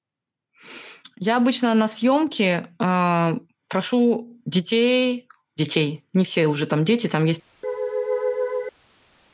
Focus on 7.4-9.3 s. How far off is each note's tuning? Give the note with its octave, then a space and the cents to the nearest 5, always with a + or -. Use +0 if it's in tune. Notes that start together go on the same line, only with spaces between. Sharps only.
G#4 +35 B4 +30